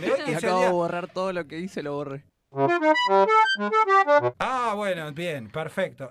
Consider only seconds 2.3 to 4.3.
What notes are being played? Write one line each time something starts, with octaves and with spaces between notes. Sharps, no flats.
C#3
F4
D#4
B5
G3
A4
G6
G#3
A4
G4
D4
B2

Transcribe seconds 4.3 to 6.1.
Ah, bueno, bien, perfecto.